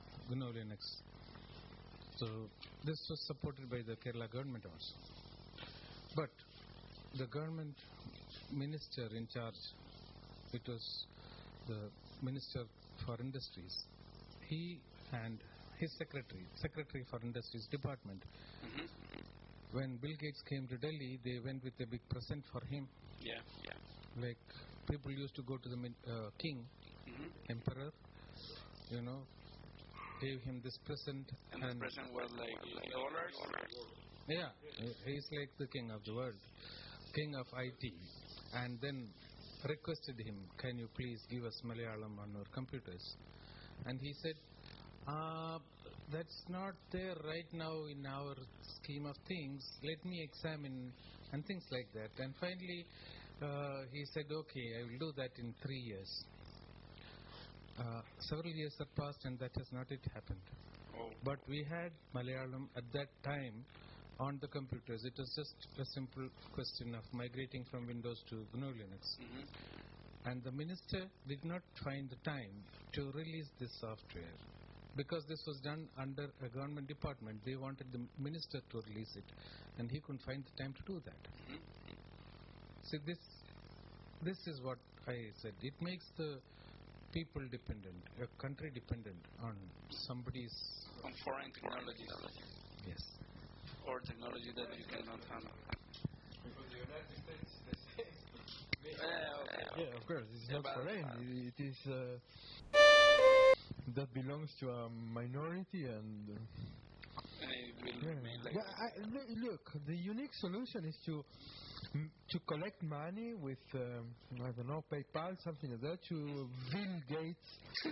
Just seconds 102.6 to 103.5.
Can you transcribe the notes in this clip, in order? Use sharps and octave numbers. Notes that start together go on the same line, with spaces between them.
D5
C5